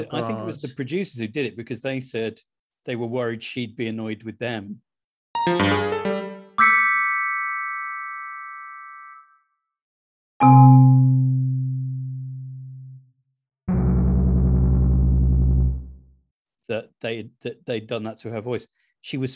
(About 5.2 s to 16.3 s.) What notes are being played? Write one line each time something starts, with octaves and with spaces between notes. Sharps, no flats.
A#5
F3
G2
G#4
A4
G3
D6 E6 G6 B6 C#7
C3 C4 G#5
C2 F3 F#3